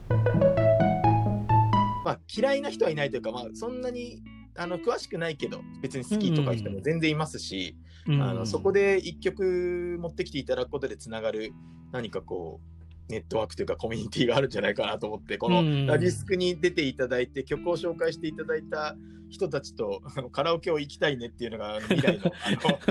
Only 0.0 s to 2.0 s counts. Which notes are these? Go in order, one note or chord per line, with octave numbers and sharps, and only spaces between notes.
A2 B4
B4
E3 G#3
C#5
A2 E5
E3 G#3 F#5
A2 G#5
G#3
A2 A5
G#3 B5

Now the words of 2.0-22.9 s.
まあ、嫌いな人はいないというか、まあ、そんなにあの詳しくないけど別に好きとかいう人も全然いますし、うんあのそこで一曲持ってきていただくことでつながる何かこうネットワークというかコミュニティがあるんじゃないかなと思ってこうんのラディスクに出ていただいて曲を紹介していただいた人たちとカラオケを行きたいねっていうのが未来のあ